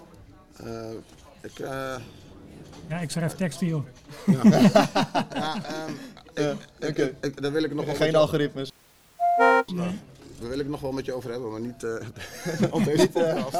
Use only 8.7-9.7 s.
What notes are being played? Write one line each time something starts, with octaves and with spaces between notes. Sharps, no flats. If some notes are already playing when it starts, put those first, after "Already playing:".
F5
C4 A#4